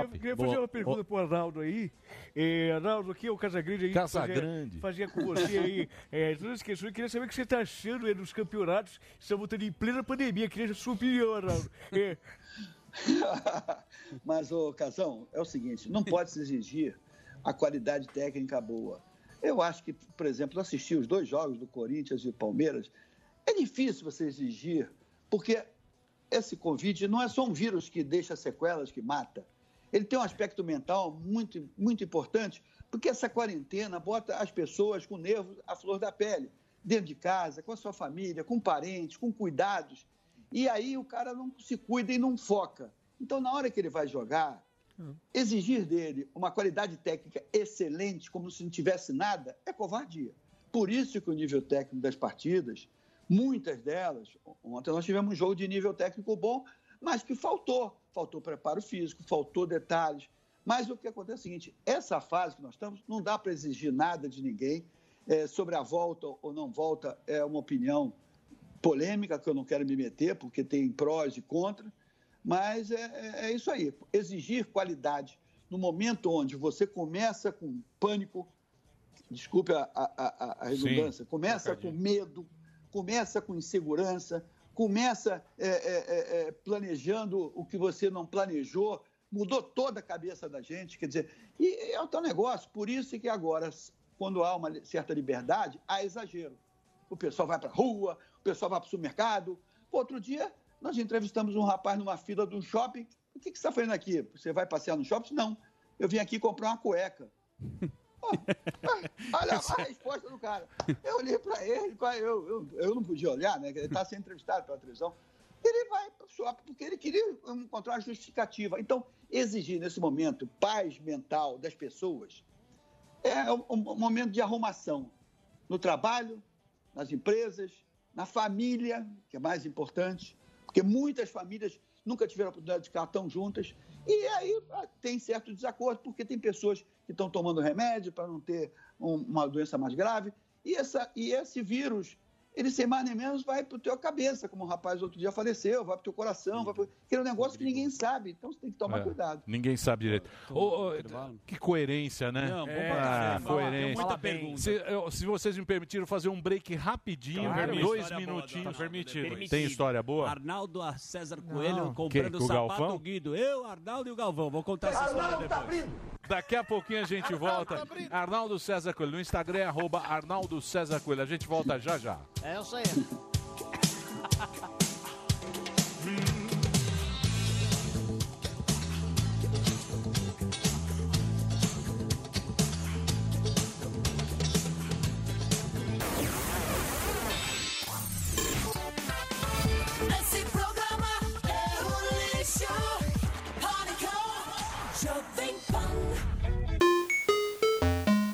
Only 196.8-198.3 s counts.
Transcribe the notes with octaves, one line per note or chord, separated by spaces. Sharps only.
F4
C#7
G#4
A4
F2
G#3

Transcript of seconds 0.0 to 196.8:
queria, queria fazer Boa. uma pergunta pro Arnaldo aí. É, Arnaldo, aqui é o Casagrande aí. Casagrande. Fazia, fazia com você aí é, todas as questões. Queria saber o que você está achando aí dos campeonatos. Estamos voltando em plena pandemia. Queria a sua opinião, Arnaldo. É, Mas, ô Casão, é o seguinte: não pode se exigir a qualidade técnica boa. Eu acho que, por exemplo, assistir os dois jogos do Corinthians e Palmeiras, é difícil você exigir, porque esse Covid não é só um vírus que deixa sequelas, que mata. Ele tem um aspecto mental muito, muito importante, porque essa quarentena bota as pessoas com nervos à flor da pele, dentro de casa, com a sua família, com parentes, com cuidados. E aí o cara não se cuida e não foca. Então, na hora que ele vai jogar, exigir dele uma qualidade técnica excelente, como se não tivesse nada, é covardia. Por isso que o nível técnico das partidas, muitas delas, ontem nós tivemos um jogo de nível técnico bom, mas que faltou. Faltou preparo físico, faltou detalhes. Mas o que acontece é o seguinte: essa fase que nós estamos, não dá para exigir nada de ninguém. É, sobre a volta ou não volta, é uma opinião polêmica que eu não quero me meter, porque tem prós e contras. Mas é, é- é isso aí. Exigir qualidade no momento onde você começa com pânico, desculpe a, a- a- redundância, Sim, começa com medo, começa com insegurança, começa é, é, é, é, planejando o que você não planejou, mudou toda a cabeça da gente, quer dizer, e é o teu negócio. Por isso que agora, quando há uma certa liberdade, há exagero. O pessoal vai para a rua, o pessoal vai para o supermercado. Outro dia, nós entrevistamos um rapaz numa fila de um shopping. O que, que você está fazendo aqui? Você vai passear no shopping? Não. Eu vim aqui comprar uma cueca. Pô, olha a resposta do cara. Eu olhei para ele, eu, eu, eu não podia olhar, né? Ele está sendo entrevistado pela televisão. Ele vai shopping porque ele queria encontrar uma justificativa. Então, exigir nesse momento paz mental das pessoas é um momento de arrumação no trabalho, nas empresas, na família, que é mais importante, porque muitas famílias nunca tiveram a oportunidade de ficar tão juntas, e aí ah, tem certo desacordo, porque tem pessoas que estão tomando remédio para não ter um- uma doença mais grave, e, essa, e esse vírus, ele sem mais nem menos vai pro teu cabeça, como o rapaz outro dia faleceu, vai pro teu coração, vai pro... que é um negócio que ninguém sabe, então você tem que tomar É, cuidado. Ninguém sabe direito. Ô, que coerência, né? Não, pra ah, coerência. Muita pergunta. Se, eu- se vocês me permitiram fazer um break rapidinho, Claro, dois história boa, minutinhos. Tá permitido. Tem história boa? Arnaldo a César Coelho Não. comprando com o sapato Galvão? Guido. Eu, Arnaldo e o Galvão. Vou contar essa história depois. Daqui a pouquinho a gente volta. Arnaldo César Coelho. No Instagram é arroba Arnaldo César Coelho. A gente volta já já. É isso aí.